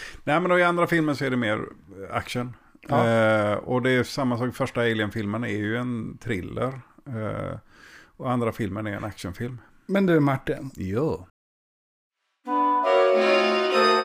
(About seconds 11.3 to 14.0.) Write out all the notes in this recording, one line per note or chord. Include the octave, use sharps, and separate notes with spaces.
B3 D4
B3 F#4 A#4 C#5 E5 F5 D6
A3 C4 D#4 F4
A3 A#3 A4 C5 D#6